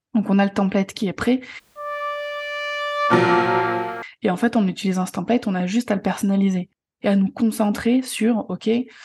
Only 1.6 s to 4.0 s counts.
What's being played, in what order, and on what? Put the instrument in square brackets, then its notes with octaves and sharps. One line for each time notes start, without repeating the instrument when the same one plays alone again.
[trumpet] D5
[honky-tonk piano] A#2 F3 F#3 [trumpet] A#3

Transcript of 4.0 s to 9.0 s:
et en fait en utilisant ce template, on a juste à le personnaliser et à nous concentrer sur OK,